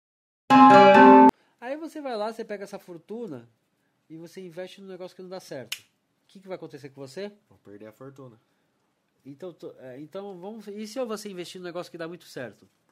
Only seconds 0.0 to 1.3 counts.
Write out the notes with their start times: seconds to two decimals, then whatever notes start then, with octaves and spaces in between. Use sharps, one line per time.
0.50 C4 G#5
0.70 G3 D5
0.94 A3 C4 G4 A5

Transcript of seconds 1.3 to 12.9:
Aí você vai lá, você pega essa fortuna e você investe num negócio que não dá certo. O que, que vai acontecer com você? Vou perder a fortuna. Então, é, então vamos. E se você investir num negócio que dá muito certo?